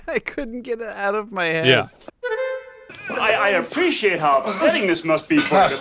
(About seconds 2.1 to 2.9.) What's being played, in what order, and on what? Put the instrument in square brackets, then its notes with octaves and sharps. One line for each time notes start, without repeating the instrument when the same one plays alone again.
[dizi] B4
A4
C5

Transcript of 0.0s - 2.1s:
I couldn't get it out of my head. Yeah.